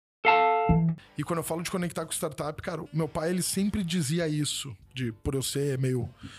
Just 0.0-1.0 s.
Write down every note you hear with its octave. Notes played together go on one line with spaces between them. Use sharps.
A4 F5 A5
E3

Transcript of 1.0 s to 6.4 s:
E quando eu falo de conectar com startup, cara, meu pai, ele sempre dizia isso. De, por eu ser meio